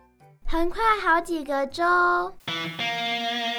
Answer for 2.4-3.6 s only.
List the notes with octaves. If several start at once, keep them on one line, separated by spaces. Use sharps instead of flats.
E3
A#3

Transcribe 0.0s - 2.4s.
横跨好几个洲，